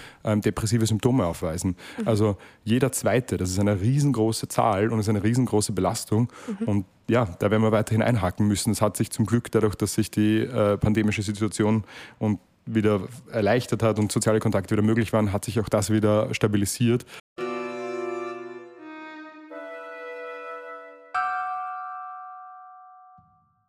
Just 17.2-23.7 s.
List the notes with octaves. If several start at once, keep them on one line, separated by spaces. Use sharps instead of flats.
B2 F4 F#4 D5 D6 E6
D#4
D4 B4 E5
F#5 D6 E6 F6 G6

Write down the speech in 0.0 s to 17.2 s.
ähm, depressive Symptome aufweisen. Mhm. Also jeder Zweite, das ist eine riesengroße Zahl und ist eine riesengroße Belastung. Mhm. Und ja, da werden wir weiterhin einhaken müssen. Es hat sich zum Glück dadurch, dass sich die äh, pandemische Situation und wieder erleichtert hat und soziale Kontakte wieder möglich waren, hat sich auch das wieder stabilisiert.